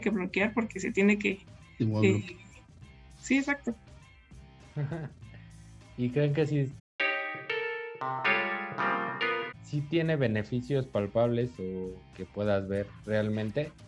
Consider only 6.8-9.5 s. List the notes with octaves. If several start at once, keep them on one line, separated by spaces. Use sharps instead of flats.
D#4 G4 C#5
A4 A#4
C3
G3 G#3 F4 G4 A4 C#5
C#3 F3 G3 A#3 C4
B3 F4 A#4